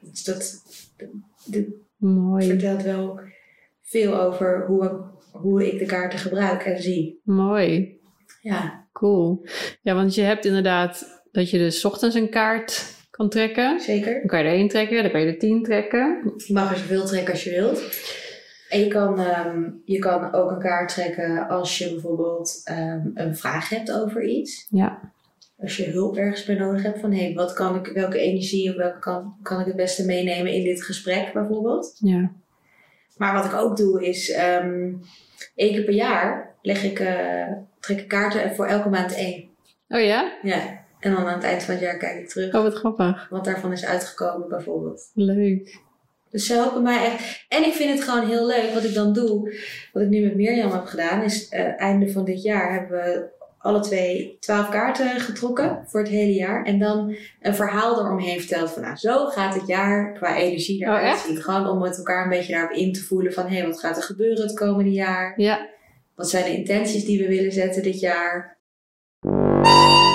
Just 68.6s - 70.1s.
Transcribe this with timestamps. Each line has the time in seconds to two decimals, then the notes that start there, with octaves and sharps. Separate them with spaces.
69.24 G1
69.65 A#5 B5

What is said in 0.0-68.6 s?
Dus dat, dat Mooi, vertelt wel veel over hoe, ik- hoe ik de kaarten gebruik en zie. mooi. Ja, Cool. Ja, want je hebt inderdaad dat je dus 's ochtends een kaart kan trekken. zeker. Dan kan je er één trekken, dan kan je er tien trekken. Je mag er zoveel trekken als je wilt. En je kan, ehm, je kan ook een kaart trekken als je bijvoorbeeld ehm, een vraag hebt over iets. Ja, Als je hulp ergens bij nodig hebt van hé, wat kan ik, welke energie of welke kan, kan ik het beste meenemen in dit gesprek bijvoorbeeld. ja. Maar wat ik ook doe is ehm één keer per jaar leg ik, eh, trek ik kaarten voor elke maand één. Oh ja? Ja. En dan aan het eind van het jaar kijk ik terug Oh, wat grappig. wat daarvan is uitgekomen bijvoorbeeld. Leuk. Dus ze helpen mij echt. En ik vind het gewoon heel leuk wat ik dan doe. Wat ik nu met Mirjam heb gedaan is eh, einde van dit jaar hebben we alle twee twaalf kaarten getrokken voor het hele jaar. En dan een verhaal eromheen verteld van nou zo gaat het jaar qua energie Oh, eruit echt? zien. Gewoon om met elkaar een beetje daarop in te voelen van hé hey, wat gaat er gebeuren het komende jaar. Ja, Wat zijn de intenties die we willen zetten dit jaar.